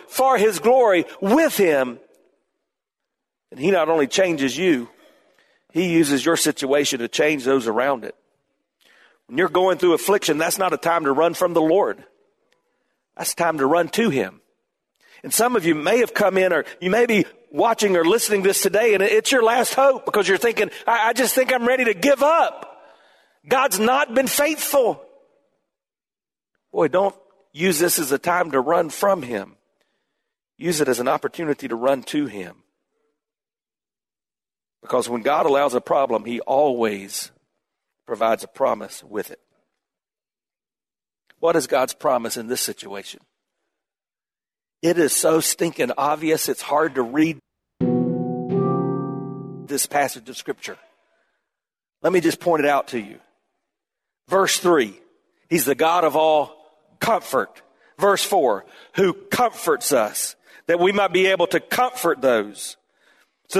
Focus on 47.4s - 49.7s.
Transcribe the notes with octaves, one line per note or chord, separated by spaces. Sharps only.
C3 E3 F3 B3 F#4
C#3 F3 A#3 G4